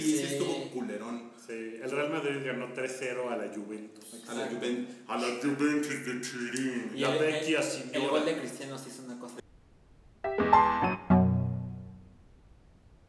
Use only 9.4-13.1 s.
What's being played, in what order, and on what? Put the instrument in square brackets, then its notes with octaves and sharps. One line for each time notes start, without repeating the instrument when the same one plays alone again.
[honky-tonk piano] G4 E5 B6
E2 G#3
[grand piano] A5 C6
[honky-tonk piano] A#1 F#3 D#7
[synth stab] F#2 B2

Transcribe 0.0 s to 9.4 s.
sí, Sí. estuvo culerón. Sí, el Real Madrid ganó 3-0 a la Juventus. A la Juventus. A la Juventus de Turín. Y La el, vecchia el, el gol de. Cristiano sí es una cosa.